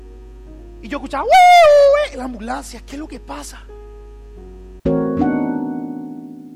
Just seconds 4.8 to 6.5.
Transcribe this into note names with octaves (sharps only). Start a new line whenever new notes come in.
E3 A3 C4 F#4 A#4 C#5
B3 C4 D4 D#4 F#5